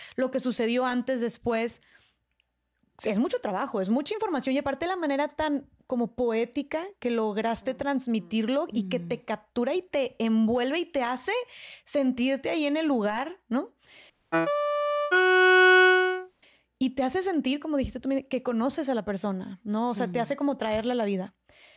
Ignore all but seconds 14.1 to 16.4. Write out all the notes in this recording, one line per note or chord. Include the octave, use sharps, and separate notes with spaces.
E3
D5
F#4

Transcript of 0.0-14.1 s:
lo que sucedió antes, después. Es mucho trabajo, es mucha información y aparte la manera tan como poética que lograste transmitirlo y que te captura y te envuelve y te hace sentirte ahí en el lugar, ¿no?